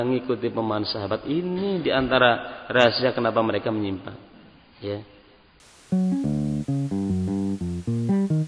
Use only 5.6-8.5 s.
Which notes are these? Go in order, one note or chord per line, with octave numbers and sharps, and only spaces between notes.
F#3
C#4
D2
C#3
G2
F#2
G2
F2
A#2
G3
D#3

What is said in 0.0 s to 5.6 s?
ngikuti pemahaman sahabat. Ini di antara rahasia kenapa mereka menyimpang. Ya.